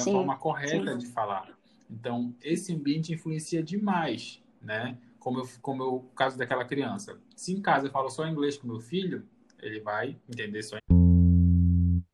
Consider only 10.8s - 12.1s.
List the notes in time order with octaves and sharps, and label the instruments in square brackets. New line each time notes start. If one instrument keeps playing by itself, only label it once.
[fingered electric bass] F2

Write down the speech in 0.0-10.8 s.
Sim, a forma correta sim. de falar. Então, esse ambiente influencia demais, né? Como, eu, como eu, o caso daquela criança. Se em casa eu falo só inglês com meu filho, ele vai entender só